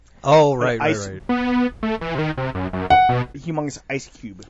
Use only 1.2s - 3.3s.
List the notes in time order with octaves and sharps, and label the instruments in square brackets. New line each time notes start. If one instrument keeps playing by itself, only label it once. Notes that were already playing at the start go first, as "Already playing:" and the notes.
[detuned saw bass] B3
A3
E3
C3
D#3
C3
F#2
F#2
[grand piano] F#5
[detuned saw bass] B2